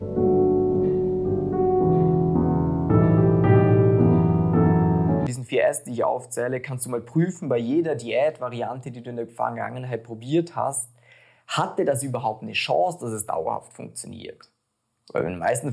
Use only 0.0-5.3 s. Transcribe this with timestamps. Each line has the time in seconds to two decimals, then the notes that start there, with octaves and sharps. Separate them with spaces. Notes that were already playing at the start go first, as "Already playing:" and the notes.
Already playing: G1 G2 F#3 A3 D4 B4
0.16 G1 G2 F#3 A3 D4 F#4
0.71 G1 G2 F#3
1.25 G1 G2 F#3 G4
1.53 F#4
1.80 E1 E2 C#3 E3
2.35 E1 E2 C#3 E3
2.89 B1 A2 E3 G3 A4
3.17 G4
3.44 B1 A2 E3 G3 G4
3.99 F#2 E3 B3
4.53 F#2 E3 B3 A4
5.08 D3 A3 C#4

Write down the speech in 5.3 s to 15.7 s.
diesen vier S, die ich aufzähle, kannst du mal prüfen, bei jeder Diätvariante, die du in der Vergangenheit probiert hast, hatte das überhaupt eine Chance, dass es dauerhaft funktioniert? Weil in den meisten